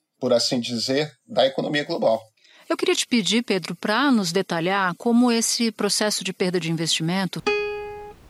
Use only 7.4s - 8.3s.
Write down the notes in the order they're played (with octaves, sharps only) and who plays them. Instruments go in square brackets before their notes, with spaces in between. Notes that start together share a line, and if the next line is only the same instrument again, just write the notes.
[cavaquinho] G#4